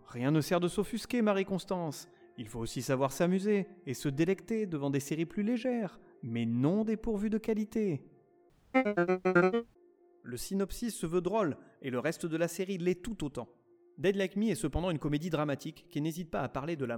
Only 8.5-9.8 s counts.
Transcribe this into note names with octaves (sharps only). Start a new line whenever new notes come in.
C4
G#3
F3
F#3
F#3
F3
F#3
A#3